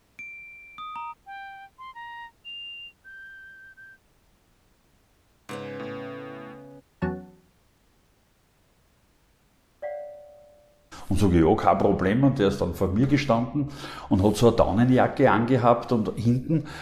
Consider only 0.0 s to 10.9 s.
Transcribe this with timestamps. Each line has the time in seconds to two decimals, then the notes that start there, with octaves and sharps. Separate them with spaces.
0.19 D7
0.78 D#6
0.96 A#5
1.26 G5
1.79 C6
1.95 A#5
2.45 F7
3.05 G6
3.77 G6
5.49 G#2 C#3 B3 C#4
5.80 A2
7.02 E2 F#3 C#4 F#5 A5
9.82 C#5 D5 F5 F#5